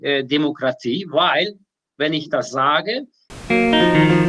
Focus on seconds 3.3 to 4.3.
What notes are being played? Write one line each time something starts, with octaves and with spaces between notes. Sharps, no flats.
F#3 A#3
D#4
F3
D#3
F3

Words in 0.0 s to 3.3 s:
äh, Demokratie, weil, wenn ich das sage,